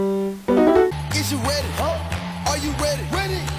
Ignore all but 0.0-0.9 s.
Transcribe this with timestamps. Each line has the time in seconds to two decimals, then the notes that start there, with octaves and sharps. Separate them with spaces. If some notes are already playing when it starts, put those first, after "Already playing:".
Already playing: G3
0.48 G3 B3
0.57 D#4 F#4
0.67 E4 G4
0.75 F#4 A4